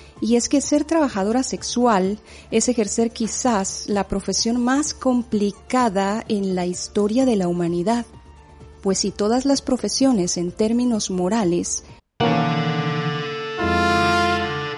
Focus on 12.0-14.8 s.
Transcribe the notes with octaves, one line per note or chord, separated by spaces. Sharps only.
B2 D#3 E3 A#3 C#4 A4 F#5
F2 G#3 E4 F4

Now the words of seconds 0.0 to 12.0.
y es que ser trabajadora sexual es ejercer quizás la profesión más complicada en la historia de la humanidad, pues si todas las profesiones en términos morales